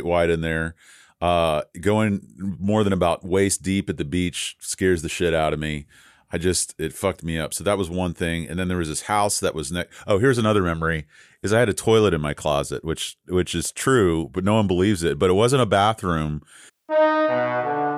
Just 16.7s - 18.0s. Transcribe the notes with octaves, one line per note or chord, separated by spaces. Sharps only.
D#4
B2
D3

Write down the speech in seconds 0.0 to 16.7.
white in there. Uh, going more than about waist deep at the beach scares the shit out of me. I just it fucked me up. So that was one thing. And then there was this house that was next. Oh, here's another memory: is I had a toilet in my closet, which which is true, but no one believes it. But it wasn't a bathroom.